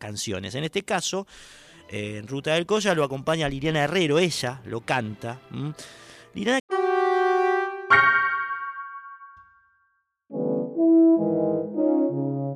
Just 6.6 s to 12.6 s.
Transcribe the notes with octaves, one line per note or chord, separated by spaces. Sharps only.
F#4 G4
C#6 F6 G6 A#6 C#7
D3 E3 G3 A3 B3 C#4
E4
G#2 D#3 E3 G#3
C#4 D#4 F4
C#3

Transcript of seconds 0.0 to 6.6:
canciones. En este caso, en Ruta del Colla lo acompaña Liliana Herrero, ella lo canta. Liliana